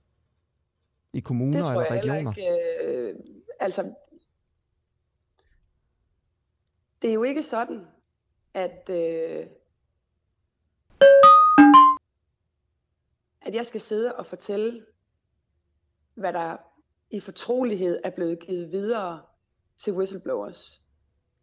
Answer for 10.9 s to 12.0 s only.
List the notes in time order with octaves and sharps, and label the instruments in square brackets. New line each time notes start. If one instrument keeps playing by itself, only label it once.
[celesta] C#5
D#6
D4
C6